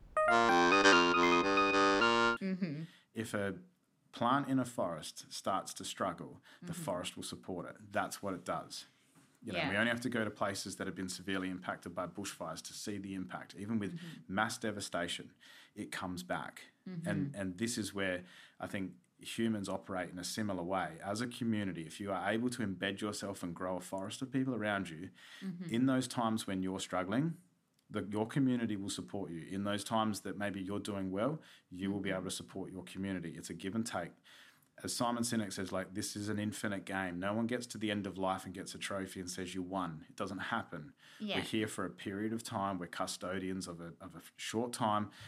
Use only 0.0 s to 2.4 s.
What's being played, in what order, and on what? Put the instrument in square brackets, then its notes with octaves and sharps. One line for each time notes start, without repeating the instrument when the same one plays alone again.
[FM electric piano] D#5
[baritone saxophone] A#2 [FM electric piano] F5
[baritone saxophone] F2 [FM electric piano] G5
[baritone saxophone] G2 [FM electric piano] D#6
[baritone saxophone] G2 [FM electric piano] G6
[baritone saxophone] F2 [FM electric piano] F6
[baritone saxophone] F2 [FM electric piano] D#6
[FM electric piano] C6
D#6
[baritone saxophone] G2
[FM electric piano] D#6
[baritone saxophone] G2
[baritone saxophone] A#2 [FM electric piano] F6